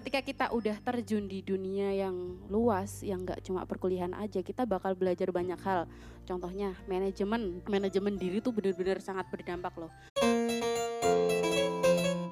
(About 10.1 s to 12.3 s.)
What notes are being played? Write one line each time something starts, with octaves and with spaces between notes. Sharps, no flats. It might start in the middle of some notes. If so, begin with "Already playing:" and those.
C#5
A#3 C5
E5
A#3
F5
F2 F5
E5
E4
E5
C#5
F3 C5
E5
C#5